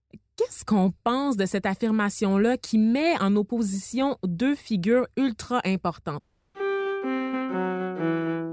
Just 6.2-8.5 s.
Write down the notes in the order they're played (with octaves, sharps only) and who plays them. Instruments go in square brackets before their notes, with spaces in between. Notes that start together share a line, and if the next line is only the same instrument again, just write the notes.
[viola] G4
C4
F#3
E3